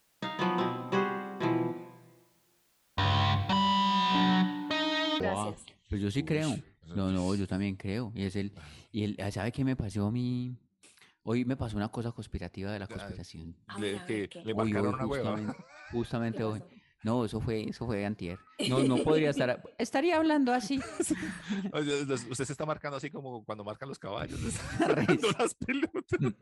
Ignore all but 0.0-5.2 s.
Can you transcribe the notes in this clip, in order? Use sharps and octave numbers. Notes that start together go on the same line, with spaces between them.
D#4 F5
F3 F#3 B3
B2 C4
G3 F#4 G#4 C5
B2 E3 F3
C#2 G2
F#3 G3 B5
D4
D#4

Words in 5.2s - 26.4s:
Gracias. Pues yo sí Uy, creo. No, no, yo también creo. Y es el, y el, ¿sabe qué me pasó a mí? Hoy me pasó una cosa conspirativa de la conspiración. A Le- que le Hoy, una hueva. justamente, justamente ¿Qué hoy. No, eso fue, eso fue antier. No, no podría estar, estaría hablando así. Usted se está marcando así como cuando marcan los caballos. Res. marcando las pelotas.